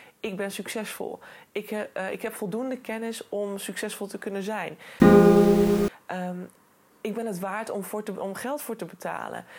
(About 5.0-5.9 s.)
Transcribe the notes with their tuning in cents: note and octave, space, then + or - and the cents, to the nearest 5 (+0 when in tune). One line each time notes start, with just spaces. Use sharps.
F3 +0 G#3 -20 G4 +40